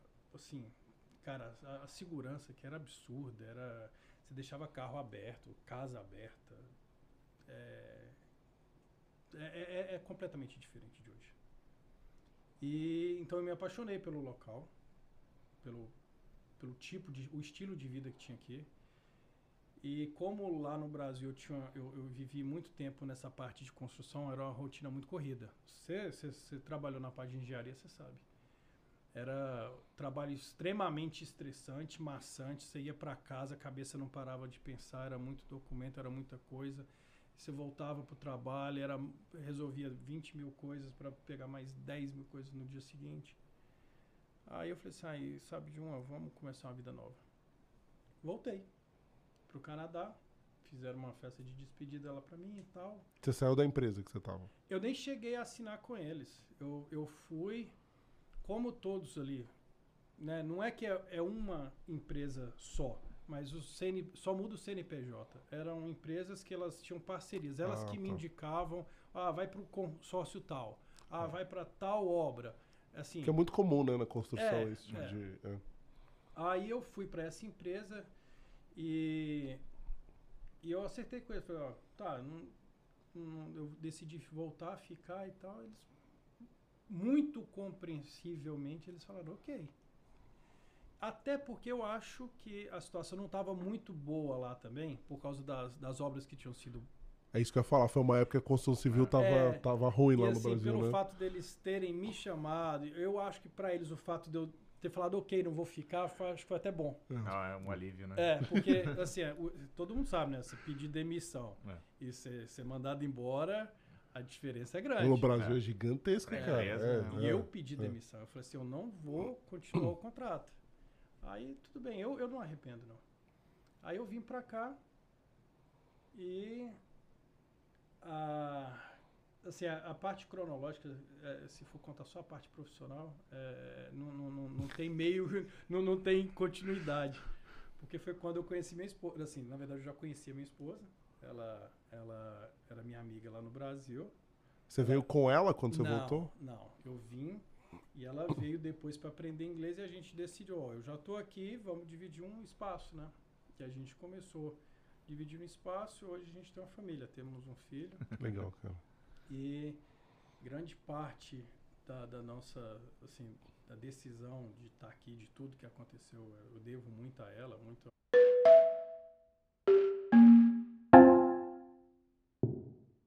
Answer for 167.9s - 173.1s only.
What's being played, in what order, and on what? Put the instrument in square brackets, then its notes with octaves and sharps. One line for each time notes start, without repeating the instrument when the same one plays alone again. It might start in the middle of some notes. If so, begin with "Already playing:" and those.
[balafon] B4
E5
G4
A#3
[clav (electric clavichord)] C4 F4 G#5 A5